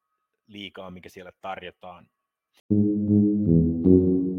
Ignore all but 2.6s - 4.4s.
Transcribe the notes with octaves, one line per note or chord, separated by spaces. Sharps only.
G#2
G#2
E2
F#2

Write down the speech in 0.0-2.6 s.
liikaa, mikä siellä tarjotaan.